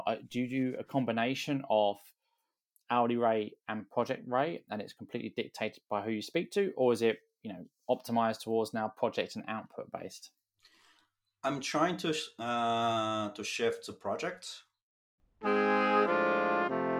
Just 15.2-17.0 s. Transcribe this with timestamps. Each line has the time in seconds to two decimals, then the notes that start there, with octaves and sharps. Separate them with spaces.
15.43 G#2 G#3 C4 G#4
16.05 A2 F3 G#3 D4 F4
16.66 C3 F3 A3